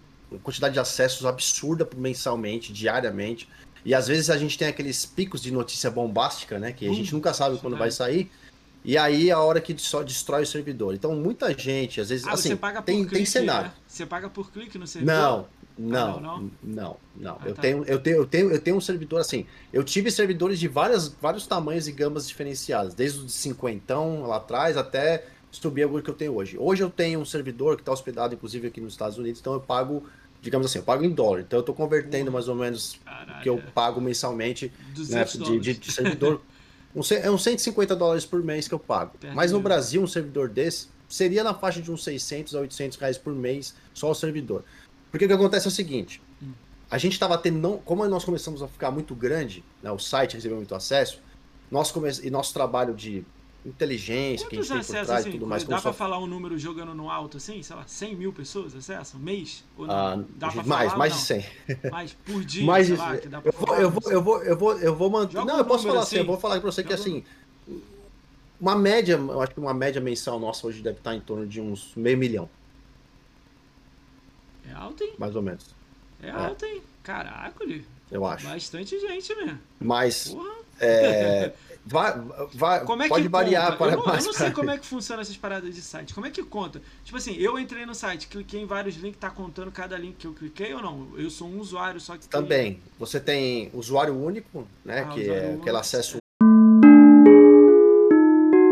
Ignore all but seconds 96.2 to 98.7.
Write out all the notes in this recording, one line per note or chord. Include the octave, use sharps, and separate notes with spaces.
A3
D4
G#4
F4
D#4
F#4